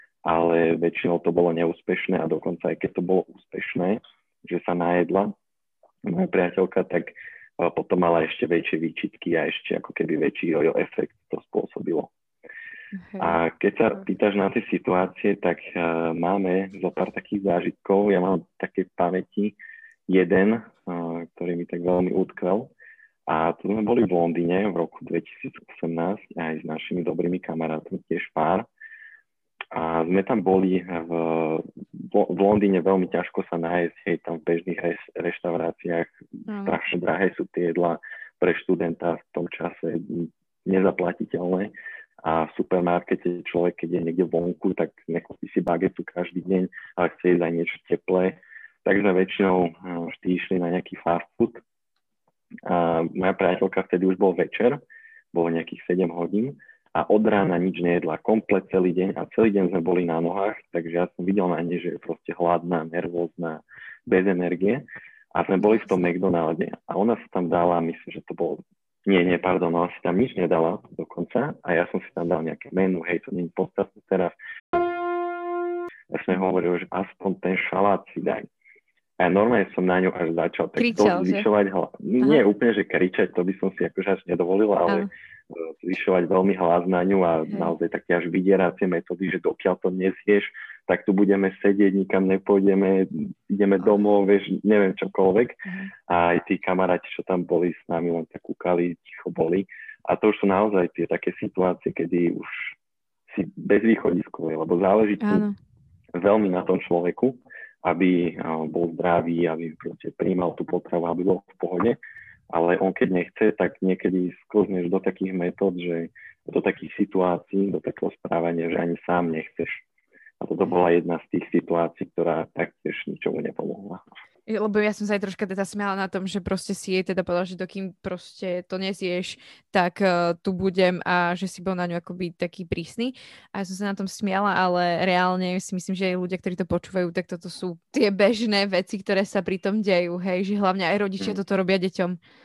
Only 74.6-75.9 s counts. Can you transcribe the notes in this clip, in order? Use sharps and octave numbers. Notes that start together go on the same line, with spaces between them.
F4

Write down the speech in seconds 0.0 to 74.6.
ale väčšinou to bolo neúspešné a dokonca aj keď to bolo úspešné, že sa najedla moja priateľka, tak eh, potom mala ešte väčšie výčitky a ešte ako keby väčší efekt to spôsobilo. Okay. A keď sa pýtaš na tie situácie, tak uh, máme zo pár takých zážitkov. Ja mám také pamäti jeden, uh, ktorý mi tak veľmi utkvel. A tu sme boli v Londýne v roku 2018 aj s našimi dobrými kamarátmi, tiež pár. A sme tam boli v, v Londýne veľmi ťažko sa nájsť, hej, tam v bežných res, reštauráciách mm. strašne drahé sú tie jedla pre študenta v tom čase nezaplatiteľné a v supermarkete človek, keď je niekde vonku, tak nekúpi si bagetu každý deň, ale chce jesť aj niečo teplé, tak sme väčšinou vždy išli na nejaký fast food. A moja priateľka vtedy už bol večer, bolo nejakých 7 hodín a od rána nič nejedla, komplet celý deň a celý deň sme boli na nohách, takže ja som videl na nej, že je proste hladná, nervózna, bez energie. A sme boli v tom McDonalde a ona sa tam dala, myslím, že to bolo nie, nie, pardon, ona si tam nič nedala dokonca a ja som si tam dal nejaké menu, hej, to nie je podstatné teraz.